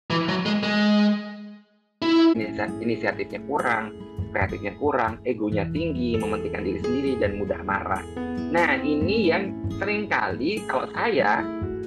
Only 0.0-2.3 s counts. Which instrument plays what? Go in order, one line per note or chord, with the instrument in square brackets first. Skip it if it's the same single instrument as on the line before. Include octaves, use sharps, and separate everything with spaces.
[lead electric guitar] E3
F#3
G#3
G#3
E4